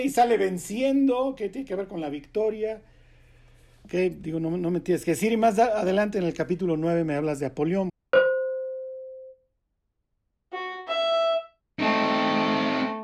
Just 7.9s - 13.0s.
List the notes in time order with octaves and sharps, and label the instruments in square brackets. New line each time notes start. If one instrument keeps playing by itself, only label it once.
[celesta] C5
[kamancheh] F#4
E5
[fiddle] A3 [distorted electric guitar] C4 D#4